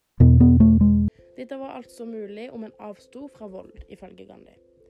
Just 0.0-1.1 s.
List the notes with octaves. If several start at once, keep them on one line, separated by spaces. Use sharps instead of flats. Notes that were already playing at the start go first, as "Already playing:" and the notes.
E2 B2 B3
B3
A3
G#3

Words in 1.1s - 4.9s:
Dette var altså mulig om en avsto fra vold, ifølge Gandhi.